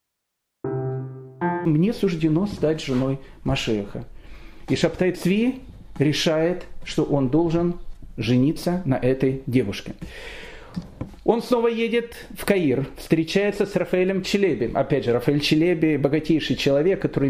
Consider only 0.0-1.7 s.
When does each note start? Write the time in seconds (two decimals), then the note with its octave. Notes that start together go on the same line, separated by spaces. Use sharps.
0.64 C3
1.41 F3